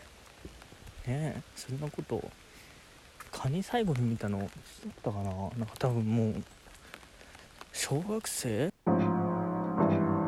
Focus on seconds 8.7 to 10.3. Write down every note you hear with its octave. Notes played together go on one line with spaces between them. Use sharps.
A1 G#2 F3
G#1 G2 E3